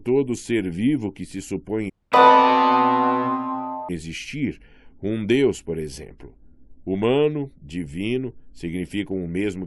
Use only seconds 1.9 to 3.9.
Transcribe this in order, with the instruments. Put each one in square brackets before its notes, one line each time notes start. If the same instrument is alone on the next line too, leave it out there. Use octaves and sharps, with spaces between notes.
[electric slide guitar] B2 F#5 [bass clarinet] C4 [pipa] B4 D5 [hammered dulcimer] D#5 A5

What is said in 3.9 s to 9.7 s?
existir, um Deus, por exemplo. Humano, divino, significam o mesmo